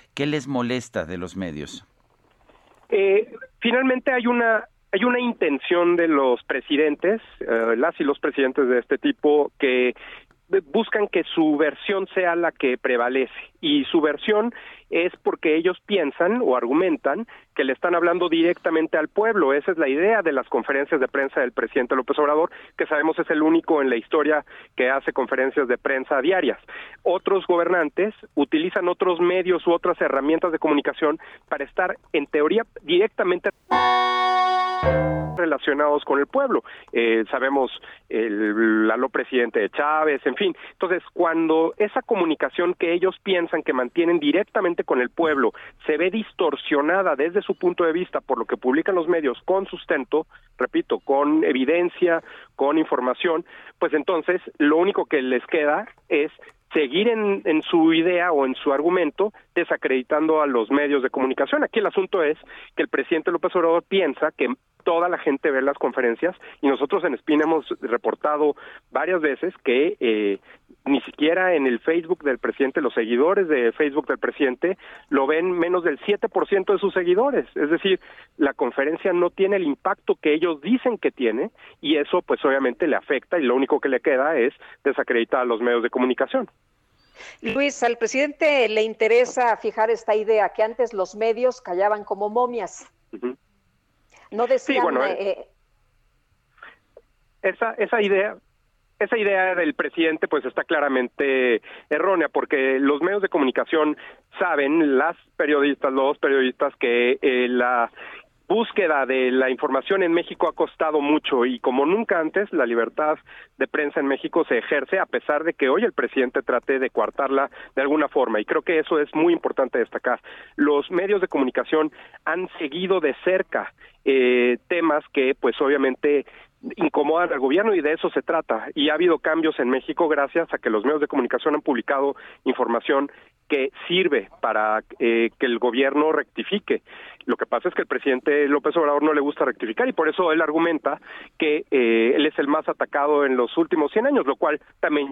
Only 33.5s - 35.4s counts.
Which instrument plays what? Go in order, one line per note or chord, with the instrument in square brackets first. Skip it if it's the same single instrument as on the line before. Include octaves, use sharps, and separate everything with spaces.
[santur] B3 A5 [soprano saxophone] F#4 [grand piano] G5 C6 A6
[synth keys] D#2 [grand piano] C5 E5